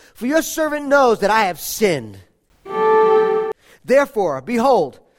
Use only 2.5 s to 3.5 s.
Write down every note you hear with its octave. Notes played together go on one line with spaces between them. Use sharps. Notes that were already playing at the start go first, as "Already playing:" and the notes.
G4 A4